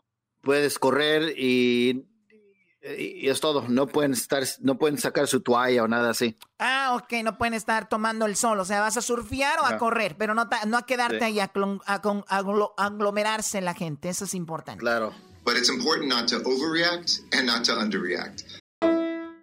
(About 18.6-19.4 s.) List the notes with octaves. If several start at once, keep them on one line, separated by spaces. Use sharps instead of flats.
E4